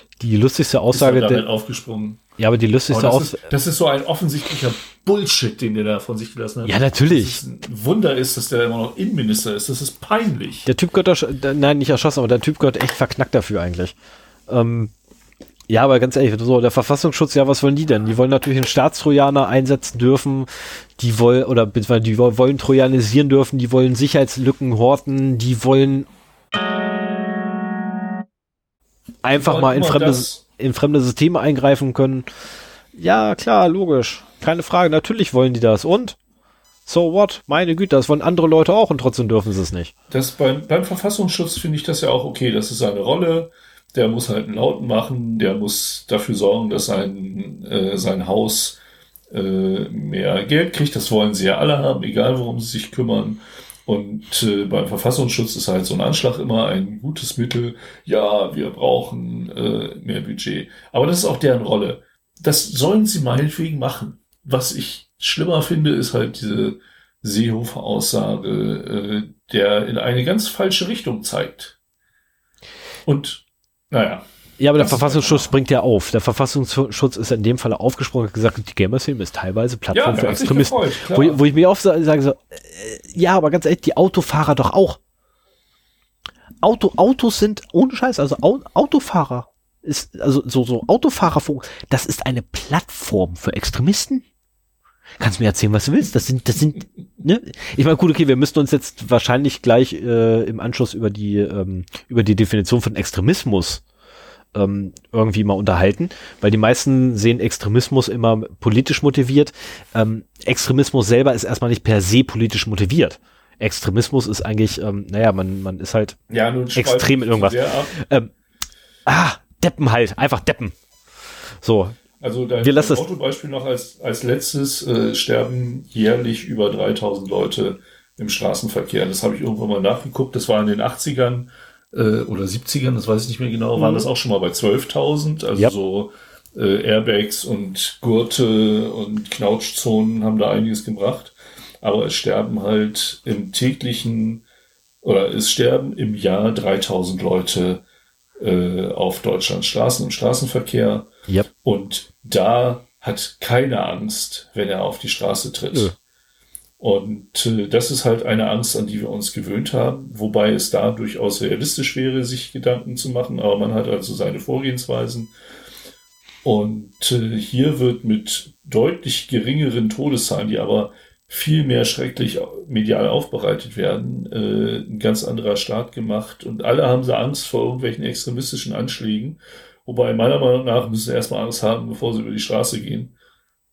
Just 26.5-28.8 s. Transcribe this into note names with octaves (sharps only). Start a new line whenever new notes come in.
F#3 G#3 A3 D#5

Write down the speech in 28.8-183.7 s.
einfach mal in fremde, in fremde Systeme eingreifen können. Ja, klar, logisch. Keine Frage, natürlich wollen die das. Und? So what? Meine Güte, das wollen andere Leute auch und trotzdem dürfen sie es nicht. Das beim, beim Verfassungsschutz finde ich das ja auch okay. Das ist seine Rolle. Der muss halt einen Lauten machen. Der muss dafür sorgen, dass sein, äh, sein Haus äh, mehr Geld kriegt. Das wollen sie ja alle haben, egal worum sie sich kümmern. Und äh, beim Verfassungsschutz ist halt so ein Anschlag immer ein gutes Mittel. Ja, wir brauchen äh, mehr Budget. Aber das ist auch deren Rolle. Das sollen sie meinetwegen machen. Was ich schlimmer finde, ist halt diese Seehofer-Aussage, äh, der in eine ganz falsche Richtung zeigt. Und naja. Ja, aber der Verfassungsschutz springt ja auf. Der Verfassungsschutz ist in dem Fall aufgesprungen und gesagt, die Gamerszene ist teilweise Plattform ja, für Extremisten. Gefreut, wo, wo, ich mir oft sage so, äh, ja, aber ganz ehrlich, die Autofahrer doch auch. Auto, Autos sind ohne Scheiß, also Au, Autofahrer ist, also so, so Autofahrerfunk, das ist eine Plattform für Extremisten. Kannst mir erzählen, was du willst. Das sind, das sind ne? Ich meine, gut, okay, wir müssten uns jetzt wahrscheinlich gleich äh, im Anschluss über die ähm, über die Definition von Extremismus ähm, irgendwie mal unterhalten, weil die meisten sehen Extremismus immer politisch motiviert. Ähm, Extremismus selber ist erstmal nicht per se politisch motiviert. Extremismus ist eigentlich, ähm, naja, man, man ist halt Ja, extrem in irgendwas. Ähm, ah, Deppen halt, einfach Deppen. So, Also dein, Wir lassen dein Autobeispiel noch als, als letztes äh, sterben jährlich über 3000 Leute im Straßenverkehr. Das habe ich irgendwann mal nachgeguckt. Das war in den 80ern äh, oder 70ern, das weiß ich nicht mehr genau, waren das auch schon mal bei 12.000. Also Mhm. Ja. so äh, Airbags und Gurte und Knautschzonen haben da einiges gebracht. Aber es sterben halt im täglichen oder es sterben im Jahr 3000 Leute äh, auf Deutschlands Straßen im Straßenverkehr. Ja, Und da hat keiner Angst, wenn er auf die Straße tritt. Nö. Und äh, das ist halt eine Angst, an die wir uns gewöhnt haben, wobei es da durchaus realistisch wäre, sich Gedanken zu machen, aber man hat also seine Vorgehensweisen. Und äh, hier wird mit deutlich geringeren Todeszahlen, die aber viel mehr schrecklich medial aufbereitet werden, äh, ein ganz anderer Start gemacht. Und alle haben sie Angst vor irgendwelchen extremistischen Anschlägen. Wobei meiner Meinung nach müssen sie erstmal Angst haben, bevor sie über die Straße gehen.